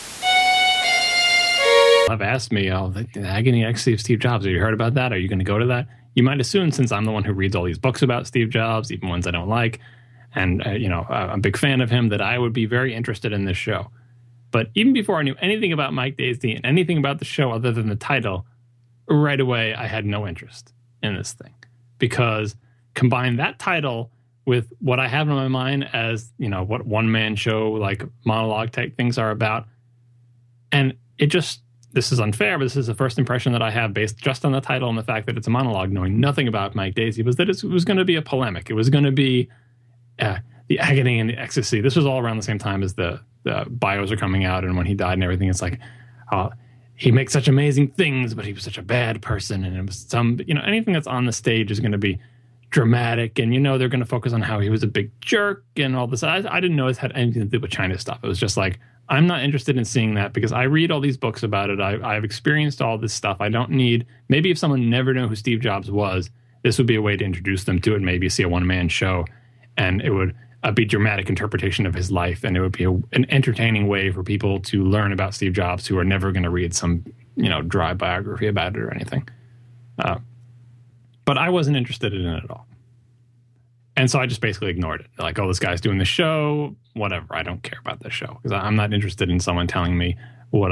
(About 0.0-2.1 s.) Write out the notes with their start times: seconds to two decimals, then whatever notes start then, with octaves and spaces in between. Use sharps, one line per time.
0.23 F#5
0.83 F5 F6
1.59 A#4 C#5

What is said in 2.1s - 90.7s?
have asked me, oh, the, the Agony and Ecstasy of Steve Jobs, have you heard about that? Are you going to go to that? You might assume, since I'm the one who reads all these books about Steve Jobs, even ones I don't like, and uh, you know I'm a big fan of him that I would be very interested in this show. But even before I knew anything about Mike Daisey and anything about the show other than the title, right away I had no interest in this thing because combine that title with what I have in my mind as you know what one man show like monologue type things are about, and it just this is unfair, but this is the first impression that I have based just on the title and the fact that it's a monologue, knowing nothing about Mike Daisey, was that it was going to be a polemic. It was going to be uh, the agony and the ecstasy. This was all around the same time as the the bios are coming out, and when he died and everything. It's like, uh, he makes such amazing things, but he was such a bad person, and it was some you know anything that's on the stage is going to be dramatic, and you know they're going to focus on how he was a big jerk and all this. I, I didn't know it had anything to do with China stuff. It was just like I'm not interested in seeing that because I read all these books about it. I, I've experienced all this stuff. I don't need maybe if someone never knew who Steve Jobs was, this would be a way to introduce them to it. Maybe see a one man show and it would uh, be dramatic interpretation of his life, and it would be a, an entertaining way for people to learn about Steve Jobs who are never going to read some you know dry biography about it or anything. Uh, but I wasn't interested in it at all, and so I just basically ignored it. Like, oh, this guy's doing the show, whatever. I don't care about this show because I'm not interested in someone telling me what